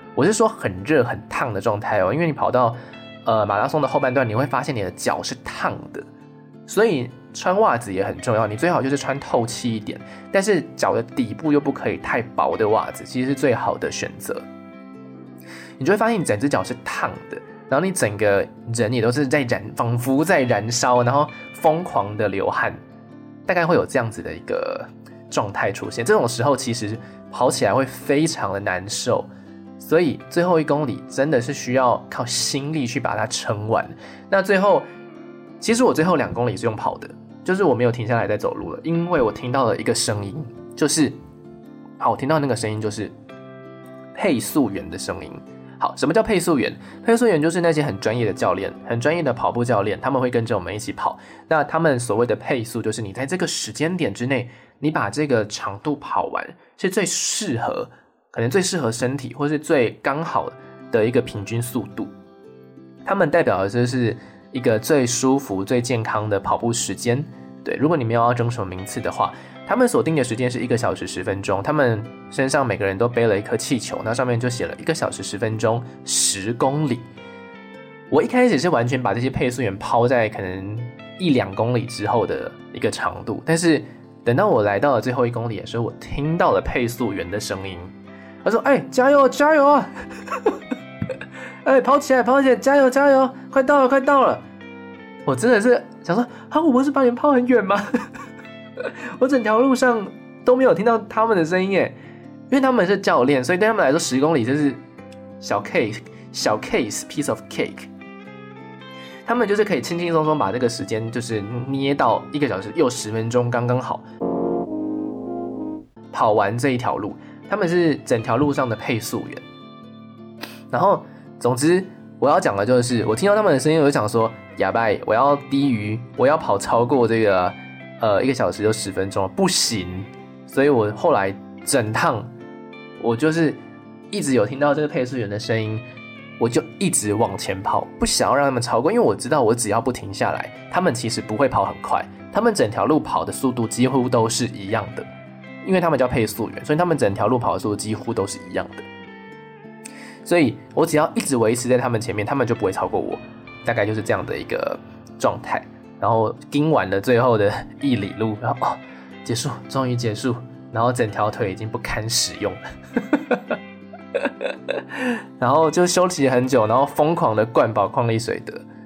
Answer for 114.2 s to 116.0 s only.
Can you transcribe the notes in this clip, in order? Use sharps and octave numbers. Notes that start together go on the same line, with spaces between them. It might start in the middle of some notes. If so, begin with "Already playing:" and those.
Already playing: F#2 C#3 F3 A#3
F4
A#2 G#3 C4 D#4
F4
D#4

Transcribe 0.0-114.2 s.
我是说很热很烫的状态哦，因为你跑到呃马拉松的后半段，你会发现你的脚是烫的，所以穿袜子也很重要。你最好就是穿透气一点，但是脚的底部又不可以太薄的袜子，其实是最好的选择。你就会发现你整只脚是烫的，然后你整个人也都是在燃，仿佛在燃烧，然后疯狂的流汗，大概会有这样子的一个状态出现。这种时候其实跑起来会非常的难受。所以最后一公里真的是需要靠心力去把它撑完。那最后，其实我最后两公里是用跑的，就是我没有停下来再走路了，因为我听到了一个声音，就是，好，我听到那个声音就是配速员的声音。好，什么叫配速员？配速员就是那些很专业的教练，很专业的跑步教练，他们会跟着我们一起跑。那他们所谓的配速，就是你在这个时间点之内，你把这个长度跑完，是最适合。可能最适合身体，或是最刚好的一个平均速度，他们代表的就是一个最舒服、最健康的跑步时间。对，如果你没有要争什么名次的话，他们锁定的时间是一个小时十分钟。他们身上每个人都背了一颗气球，那上面就写了一个小时十分钟十公里。我一开始是完全把这些配速员抛在可能一两公里之后的一个长度，但是等到我来到了最后一公里的时候，我听到了配速员的声音。他说：“哎、加油，加油啊！哎、跑起来，跑起来，加油，加油，快到了，快到了！我真的是想说，啊，我不是把你抛很远吗？我整条路上都没有听到他们的声音耶，因为他们是教练，所以对他们来说，十公里就是 小 case，小 case，piece of cake。他们就是可以轻轻松松把这个时间就是捏到一个小时又十分钟，刚刚好